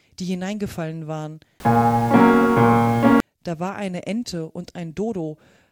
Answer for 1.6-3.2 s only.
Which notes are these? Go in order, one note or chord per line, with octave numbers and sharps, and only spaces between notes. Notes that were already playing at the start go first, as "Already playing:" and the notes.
A#2 G#5
F#3 A#3 C#4
A#2
A#3 C#4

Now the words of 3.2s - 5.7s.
Da war eine Ente und ein Dodo,